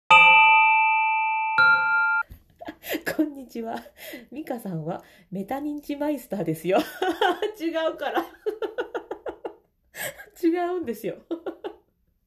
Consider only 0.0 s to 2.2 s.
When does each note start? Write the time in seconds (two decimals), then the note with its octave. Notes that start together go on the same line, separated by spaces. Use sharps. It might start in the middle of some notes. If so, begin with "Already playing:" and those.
0.11 A5 D#6 D7 E7 F#7
1.58 F6